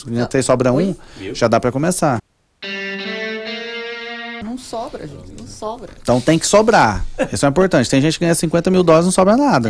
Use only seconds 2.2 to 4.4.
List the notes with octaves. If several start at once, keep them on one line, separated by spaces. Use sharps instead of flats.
G3
G3
A3
A#3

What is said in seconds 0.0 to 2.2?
Se ganha 3, sobra 1, Oi? já dá para começar.